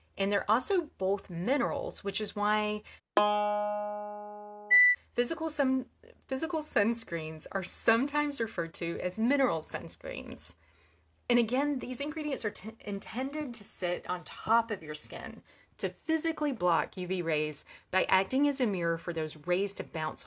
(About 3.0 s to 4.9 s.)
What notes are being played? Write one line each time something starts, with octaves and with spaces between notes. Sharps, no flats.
G#3
B6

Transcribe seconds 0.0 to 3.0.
and they're also both minerals, which is why